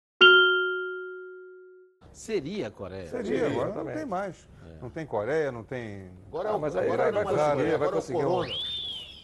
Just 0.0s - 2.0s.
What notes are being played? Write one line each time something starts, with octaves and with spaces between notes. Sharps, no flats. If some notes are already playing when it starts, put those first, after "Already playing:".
F#4 F6 F7 G7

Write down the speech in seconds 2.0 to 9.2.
Seria a Coreia. Seria, agora não tem mais. Não tem Coreia, não tem. Agora, Ah, é o- mas aí agora vai- é vai conseguir, vai é conseguir.